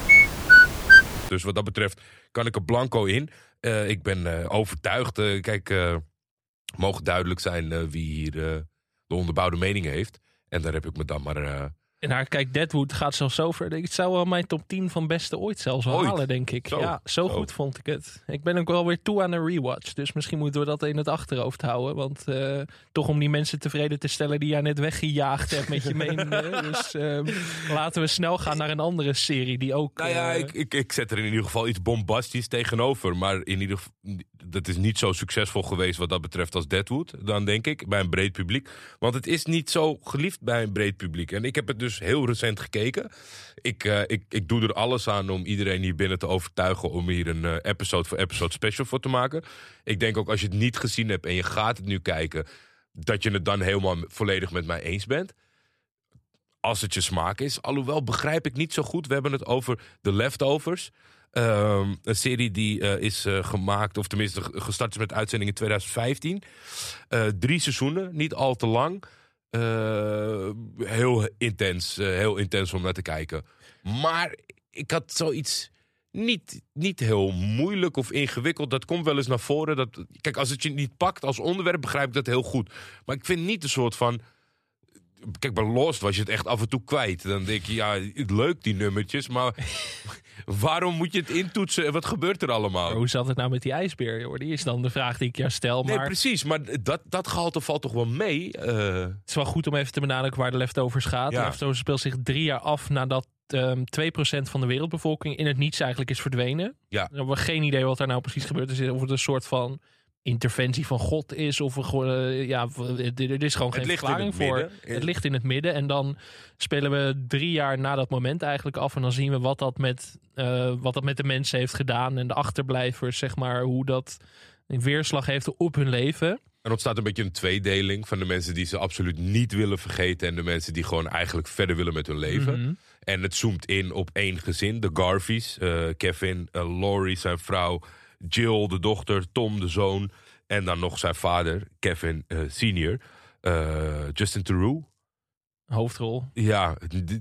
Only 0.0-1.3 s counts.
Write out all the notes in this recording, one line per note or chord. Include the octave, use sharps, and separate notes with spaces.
C#7
F#6
G6